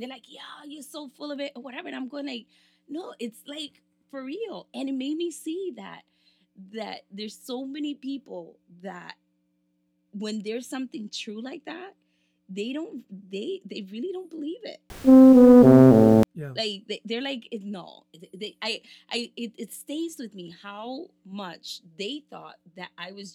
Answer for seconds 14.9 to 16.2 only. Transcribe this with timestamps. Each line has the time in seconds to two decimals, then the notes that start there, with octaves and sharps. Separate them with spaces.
15.06 C4
15.34 B3
15.63 C3
15.91 A2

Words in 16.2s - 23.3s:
Yeah. Like they, they're like it- no. They, i i it, it stays with me how much they thought that i was